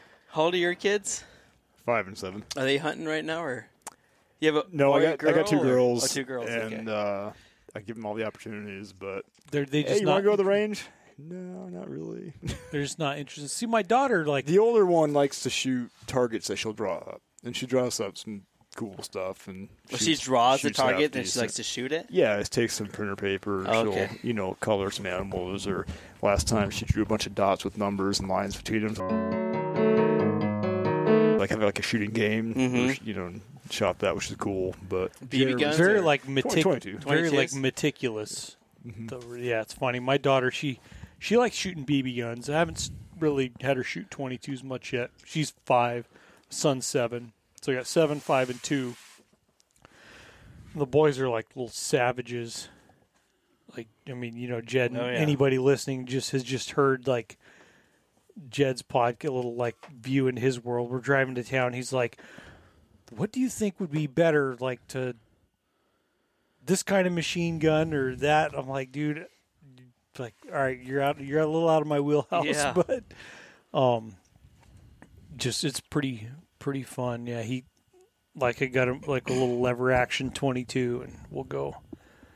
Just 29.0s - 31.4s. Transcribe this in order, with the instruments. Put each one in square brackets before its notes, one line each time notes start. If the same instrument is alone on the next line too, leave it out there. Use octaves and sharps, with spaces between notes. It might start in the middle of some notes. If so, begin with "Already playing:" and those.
Already playing: [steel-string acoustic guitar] F#2
A3
F#3
D#3
[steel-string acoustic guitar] F#3 [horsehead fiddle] A3
[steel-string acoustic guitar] D#3
G#2
G#2
F#3
D#3
[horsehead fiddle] A3 [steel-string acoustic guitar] B3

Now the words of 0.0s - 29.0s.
How old are your kids? Five and seven. Are they hunting right now, or you have a No, I and got I got two girl, or- girls. Oh, two girls. and okay. uh, I give them all the opportunities. But They're they hey, just you want to go to the range? No, not really. they're just not interested. See, my daughter like the older one likes to shoot targets that she'll draw up, and she draws up some cool stuff. And Well, she draws the target, and she likes to shoot it. Yeah, it takes some printer paper. Oh, okay. She'll, you know, color some animals. Or last time she drew a bunch of dots with numbers and lines between them, to